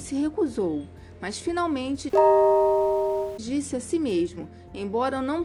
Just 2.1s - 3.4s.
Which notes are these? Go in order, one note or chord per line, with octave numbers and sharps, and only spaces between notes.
G4 D#5 A#5